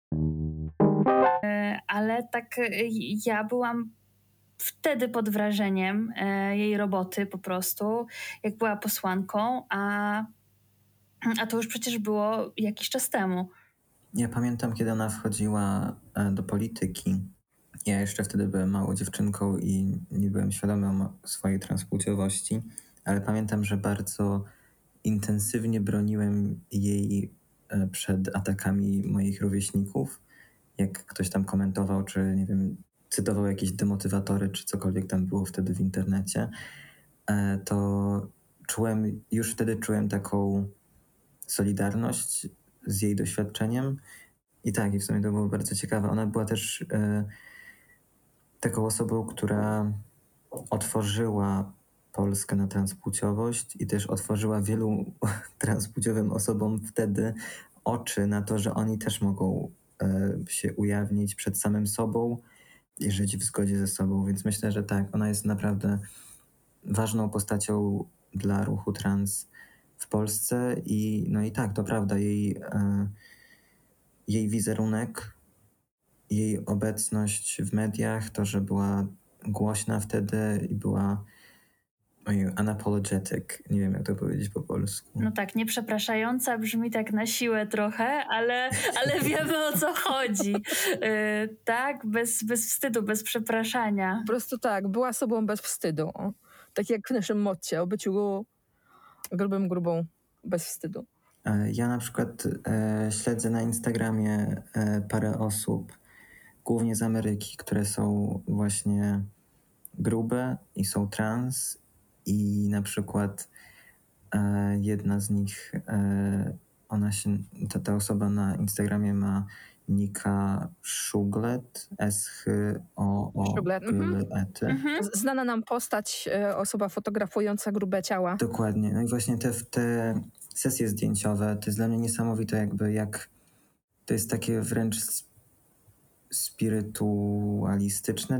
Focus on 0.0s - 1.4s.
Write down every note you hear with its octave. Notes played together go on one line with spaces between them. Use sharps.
D#2
D#3 G3 G#3
C4 G4 D#5
C5 F#5 A5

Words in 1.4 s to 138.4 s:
ale tak ja byłam wtedy pod wrażeniem e, jej roboty po prostu, jak była posłanką, a, a to już przecież było jakiś czas temu. Ja pamiętam, kiedy ona wchodziła e, do polityki. Ja jeszcze wtedy byłem małą dziewczynką i nie byłem świadomy swojej transpłciowości, ale pamiętam, że bardzo intensywnie broniłem jej e, przed atakami moich rówieśników. Jak ktoś tam komentował, czy nie wiem, cytował jakieś demotywatory, czy cokolwiek tam było wtedy w internecie, e, to czułem, już wtedy czułem taką solidarność z jej doświadczeniem. I tak, i w sumie to było bardzo ciekawe. Ona była też e, taką osobą, która otworzyła Polskę na transpłciowość i też otworzyła wielu transpłciowym osobom wtedy oczy na to, że oni też mogą e, się ujawnić przed samym sobą i żyć w zgodzie ze sobą. Więc myślę, że tak, ona jest naprawdę ważną postacią dla ruchu trans w Polsce i no i tak, to prawda, jej, e, jej wizerunek, jej obecność w mediach, to, że była głośna wtedy i była unapologetic, nie wiem jak to powiedzieć po polsku. No tak, nieprzepraszająca brzmi tak na siłę trochę, ale, ale wiemy o co chodzi. Yy, tak, bez, bez wstydu, bez przepraszania. Po prostu tak, była sobą bez wstydu. Tak jak w naszym motcie o byciu grubym grubą bez wstydu. E, Ja na przykład e, śledzę na Instagramie e, parę osób, głównie z Ameryki, które są właśnie grube i są trans i na przykład e, jedna z nich, e, ona się, ta, ta osoba na Instagramie ma Nika Szuglet, Szuglet, mhm. S-H-O-O-G-L-E-T. Mhm. Z- Znana nam postać, e, osoba fotografująca grube ciała. Dokładnie. No i właśnie te, te sesje zdjęciowe, to jest dla mnie niesamowite, jakby jak to jest takie wręcz s- spirytualistyczne